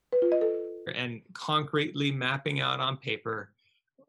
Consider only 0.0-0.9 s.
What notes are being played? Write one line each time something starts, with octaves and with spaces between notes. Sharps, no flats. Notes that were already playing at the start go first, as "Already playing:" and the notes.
B4
F4
D#5
A4